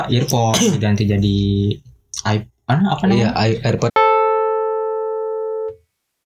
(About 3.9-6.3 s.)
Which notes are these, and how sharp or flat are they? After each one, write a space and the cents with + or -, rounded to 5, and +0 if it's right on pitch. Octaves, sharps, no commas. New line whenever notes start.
A4 +0 C5 +25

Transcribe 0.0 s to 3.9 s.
earphone diganti jadi iPhone apa iya namanya? i- airpod